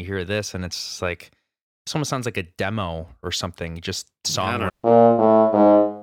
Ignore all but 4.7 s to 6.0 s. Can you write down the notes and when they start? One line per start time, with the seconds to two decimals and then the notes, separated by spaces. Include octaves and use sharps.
4.84 A#2
5.19 A2
5.53 G#2